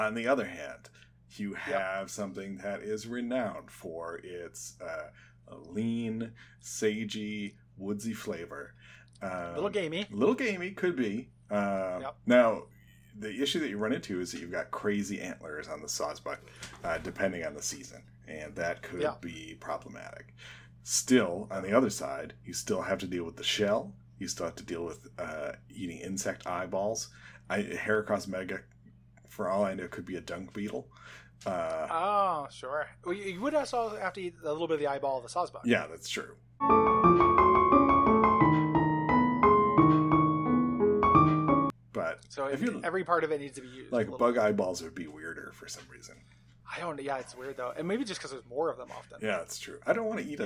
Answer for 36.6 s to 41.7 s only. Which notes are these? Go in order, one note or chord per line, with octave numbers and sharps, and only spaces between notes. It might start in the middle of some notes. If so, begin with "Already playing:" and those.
Already playing: C#4 A5 C#6
A3 D6
C#6
F3 D6
C#6
F#4 C6
C#6
C#4 D6
C#6
A3 C#6
C6
D#3 B5
D#3 A#5
B3 B5
G#3 C6
D#3 C#6
D#3 C#6
B3
G#3
C#6
D#3 D6
C#4 C#6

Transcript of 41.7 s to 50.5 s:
But So if you every part of it needs to be used. like bug eyeballs would be weirder for some reason. I don't. Yeah, it's weird though, and maybe just because there's more of them often. Yeah, it's true. I don't want to eat a know?